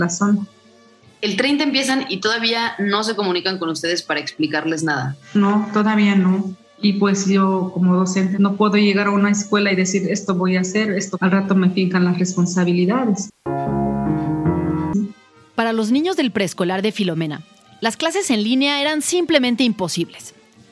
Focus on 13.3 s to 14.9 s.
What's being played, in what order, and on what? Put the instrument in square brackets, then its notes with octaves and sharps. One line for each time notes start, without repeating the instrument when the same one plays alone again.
[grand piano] C#3 F4
C#2
C#3
D#3
D#3
F2
D#3